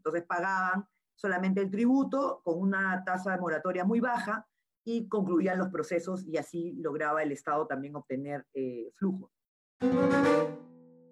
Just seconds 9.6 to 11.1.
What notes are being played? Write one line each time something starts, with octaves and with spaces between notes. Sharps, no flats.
B3 C4
F3
C#4
F3
E3 C#4
D#3 D4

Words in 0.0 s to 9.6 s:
Entonces pagaban solamente el tributo con una tasa de moratoria muy baja y concluían los procesos y así lograba el Estado también obtener eh, flujo.